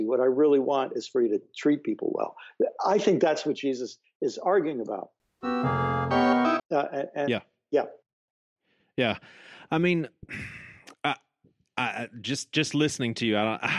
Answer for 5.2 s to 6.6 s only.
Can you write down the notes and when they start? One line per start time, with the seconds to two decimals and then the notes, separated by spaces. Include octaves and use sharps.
5.43 B3 F#4 G4 E6
5.63 F1 A#3 G#4 F5
6.11 B3 G4 A#4 C#5 D#5 C#6
6.45 D#4 E4 G5